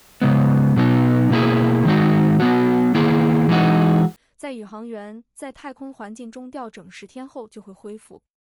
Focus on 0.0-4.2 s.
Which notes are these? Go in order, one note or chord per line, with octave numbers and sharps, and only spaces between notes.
C#3 G#3 B3
B2 F#3 B3 D#4
B2 A#3 E4 G#4
D#3 G#3 D#4 F#4
F#3 B3 F#4
D#3 A#3 E4 G#4
E3 G#3 D#4 F#4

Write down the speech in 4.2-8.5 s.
在宇航员在太空环境中吊整十天后就会恢复。